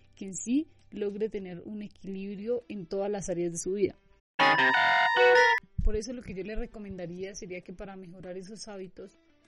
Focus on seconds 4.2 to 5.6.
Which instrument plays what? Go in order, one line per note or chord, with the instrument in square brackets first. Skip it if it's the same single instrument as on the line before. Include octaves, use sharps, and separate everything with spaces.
[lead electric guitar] D#3 G#4 [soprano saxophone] C#4 [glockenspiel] B5 A6
[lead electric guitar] C3 [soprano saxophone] A#5
[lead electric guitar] F5 F#5
[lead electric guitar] F#4 [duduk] B4
[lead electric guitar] A#4 [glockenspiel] A6 B6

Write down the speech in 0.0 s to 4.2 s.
que en sí logre tener un equilibrio en todas las áreas de su vida.